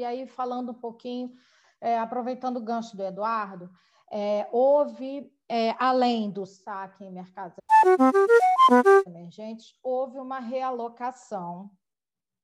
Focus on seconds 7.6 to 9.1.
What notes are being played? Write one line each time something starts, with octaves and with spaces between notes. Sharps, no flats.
A5
F#4
C4
G4
A#4
F#5
C6
B3
G4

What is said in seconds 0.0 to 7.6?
aí falando um pouquinho, é, aproveitando o gancho do Eduardo, houve, além do saque em mercados